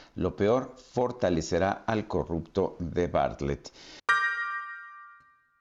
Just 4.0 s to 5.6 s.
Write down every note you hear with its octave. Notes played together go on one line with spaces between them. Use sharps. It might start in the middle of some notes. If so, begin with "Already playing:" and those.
D6 F6 G6 A#6